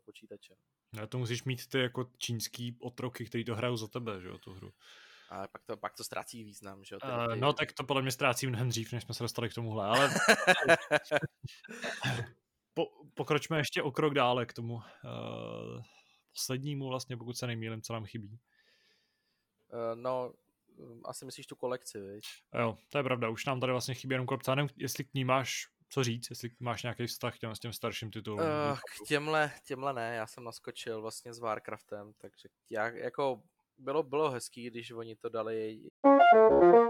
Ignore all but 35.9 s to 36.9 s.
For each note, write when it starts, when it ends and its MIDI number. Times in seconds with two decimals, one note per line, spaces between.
36.04 36.16 61
36.20 36.32 77
36.33 36.48 57
36.49 36.58 37
36.60 36.70 53
36.73 36.86 58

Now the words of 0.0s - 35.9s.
počítače. No, to musíš mít ty jako čínský otroky, který to hrajou za tebe, že jo, tu hru. A pak to, pak to ztrácí význam, že jo? Uh, no, tak to podle mě ztrácí mnohem dřív, než jsme se dostali k tomuhle, ale po, pokročme ještě o krok dále k tomu uh, poslednímu vlastně, pokud se nemýlím, co nám chybí. Uh, no, asi myslíš tu kolekci, viď? Jo, to je pravda, už nám tady vlastně chybí jenom kolekce. Nevím, jestli k ní máš co říct, jestli máš nějaký vztah těm, s těm starším titulům. Uh, k těmhle, těmhle ne, já jsem naskočil vlastně s Warcraftem, takže já jako bylo, bylo hezký, když oni to dali